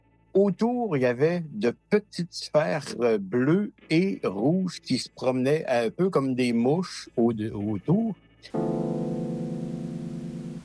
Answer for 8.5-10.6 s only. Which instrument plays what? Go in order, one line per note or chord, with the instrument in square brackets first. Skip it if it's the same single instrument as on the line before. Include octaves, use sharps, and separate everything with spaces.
[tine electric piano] D3 E3 F3 A3 B3